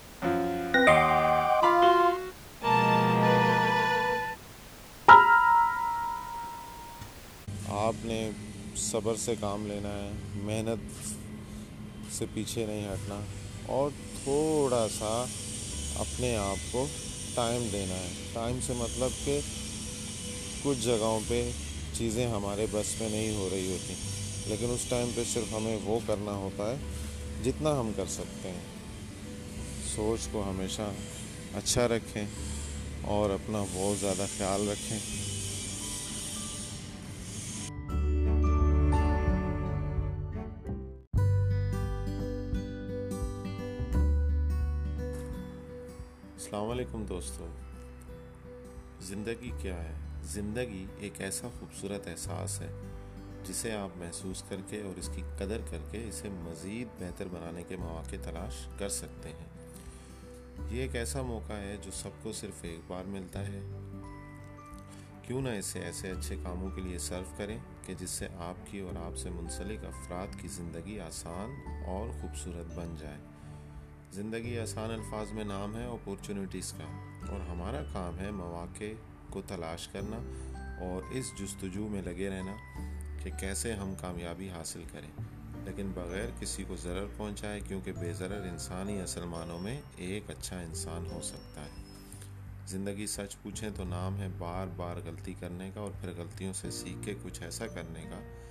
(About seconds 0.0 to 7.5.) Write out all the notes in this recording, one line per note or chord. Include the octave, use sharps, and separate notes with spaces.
F#2 F3
C4 B4 A#6
D#2 D#5 F#5 G5 C6 D6
F4 F5 B5 D6
F#4 F5 C6
B2 F3 G#3 A#3 A5
B4 A5
A#5 B5 E6 F6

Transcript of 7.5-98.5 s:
آپ نے صبر سے کام لینا ہے محنت سے پیچھے نہیں ہٹنا اور تھوڑا سا اپنے آپ کو ٹائم دینا ہے ٹائم سے مطلب کہ کچھ جگہوں پہ چیزیں ہمارے بس میں نہیں ہو رہی ہوتی لیکن اس ٹائم پہ صرف ہمیں وہ کرنا ہوتا ہے جتنا ہم کر سکتے ہیں سوچ کو ہمیشہ اچھا رکھیں اور اپنا بہت زیادہ خیال رکھیں السلام علیکم دوستو زندگی کیا ہے زندگی ایک ایسا خوبصورت احساس ہے جسے آپ محسوس کر کے اور اس کی قدر کر کے اسے مزید بہتر بنانے کے مواقع تلاش کر سکتے ہیں یہ ایک ایسا موقع ہے جو سب کو صرف ایک بار ملتا ہے کیوں نہ اسے ایسے اچھے کاموں کے لیے سرو کریں کہ جس سے آپ کی اور آپ سے منسلک افراد کی زندگی آسان اور خوبصورت بن جائے زندگی آسان الفاظ میں نام ہے اپورچونیٹیز کا اور ہمارا کام ہے مواقع کو تلاش کرنا اور اس جستجو میں لگے رہنا کہ کیسے ہم کامیابی حاصل کریں لیکن بغیر کسی کو ضرر پہنچائے کیونکہ بے ضرر انسانی معنوں میں ایک اچھا انسان ہو سکتا ہے زندگی سچ پوچھیں تو نام ہے بار بار غلطی کرنے کا اور پھر غلطیوں سے سیکھ کے کچھ ایسا کرنے کا